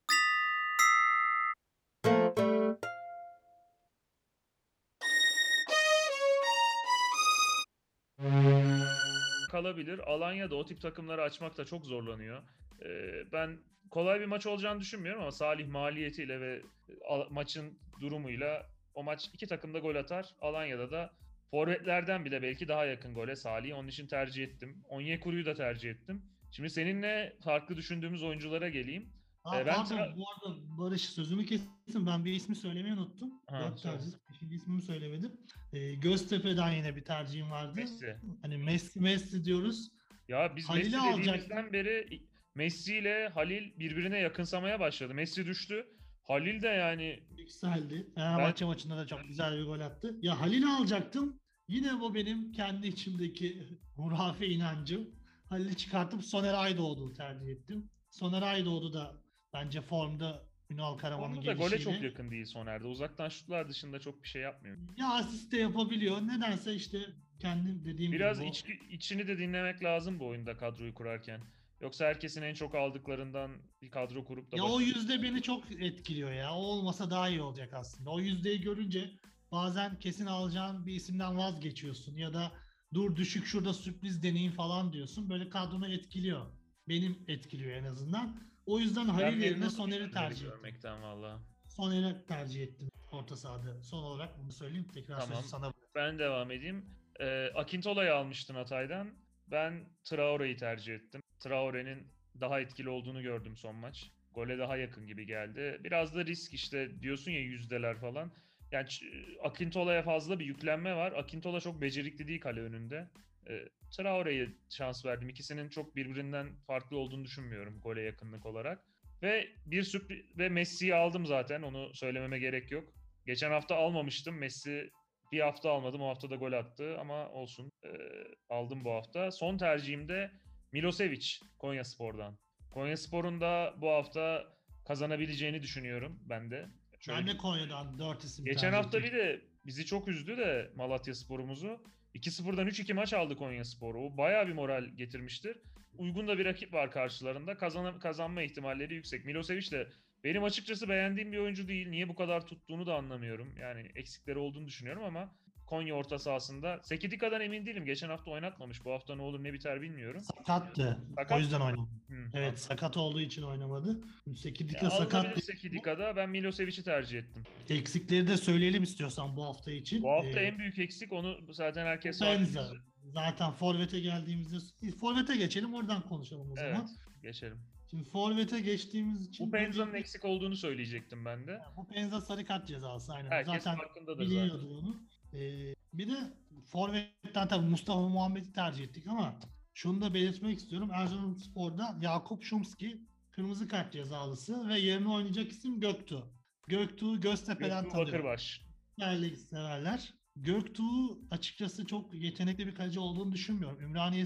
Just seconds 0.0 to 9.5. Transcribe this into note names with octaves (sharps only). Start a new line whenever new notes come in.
D#6 A6 B6 F7
D#6 E6 B6 C7
F3 A3 A#3
G3 A3
F5
A#6
D#5
C#5
A#5
B5
D#6
C#3
F#6